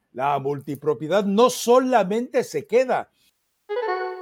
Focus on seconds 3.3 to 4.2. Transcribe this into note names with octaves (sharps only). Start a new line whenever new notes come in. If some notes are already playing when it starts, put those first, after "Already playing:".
G#4
B4
A4
F#4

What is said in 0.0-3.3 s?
La multipropiedad no solamente se queda,